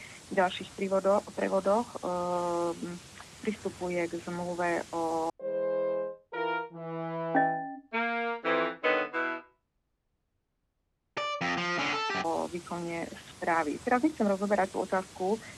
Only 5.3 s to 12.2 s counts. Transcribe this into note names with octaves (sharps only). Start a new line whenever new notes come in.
E3 G#3 C5
E3 F4 A#4
E3
C#4 D#5
A#3
F2 E3
D3 D#3 F#3 B3 C#5 D#5
B2 E4
D5
F2
F3
D3 C#4
A4
F#2 G4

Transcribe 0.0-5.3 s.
v ďalších prevodoch, uh, pristupuje k zmluve o